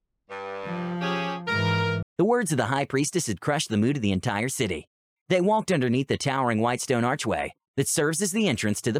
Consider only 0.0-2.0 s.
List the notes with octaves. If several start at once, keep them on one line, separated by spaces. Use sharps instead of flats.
G2
F3
C#4 G4 G#4
G#2 E3 A#4